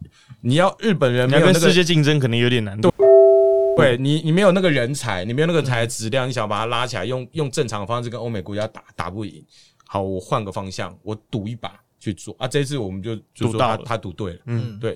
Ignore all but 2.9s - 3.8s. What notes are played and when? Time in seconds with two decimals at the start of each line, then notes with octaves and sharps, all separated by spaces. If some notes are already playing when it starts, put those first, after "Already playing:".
2.99 G4 E5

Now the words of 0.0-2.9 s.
你要日本人你要跟世没有那个。界竞争可能有点难度。